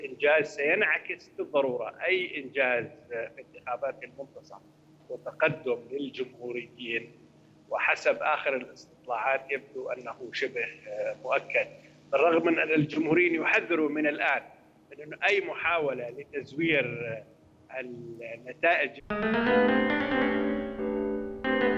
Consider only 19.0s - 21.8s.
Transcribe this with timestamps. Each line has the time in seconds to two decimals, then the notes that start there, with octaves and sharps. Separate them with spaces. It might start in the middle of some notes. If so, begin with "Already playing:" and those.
19.10 G#3
19.22 A3
19.34 A#3
19.45 A3 B3 D4 G4 B4
19.68 C4
19.90 D4
20.00 C#4
20.11 A3 C4 D4 G4 B4
20.22 C#4
20.79 A3 D4 G4 B4
21.44 A3 C4 D4 G4 B4
21.61 B3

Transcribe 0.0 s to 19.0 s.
إنجاز سينعكس بالضرورة. أي إنجاز في انتخابات المنتصف وتقدم للجمهوريين وحسب آخر الاستطلاعات يبدو أنه شبه مؤكد. بالرغم من أن الجمهوريين يحذروا من الآن من انه أي محاولة لتزوير آه، نتائج